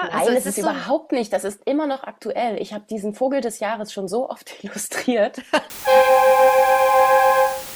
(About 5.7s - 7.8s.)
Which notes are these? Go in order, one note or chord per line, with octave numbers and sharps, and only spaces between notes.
C5 G5 G#5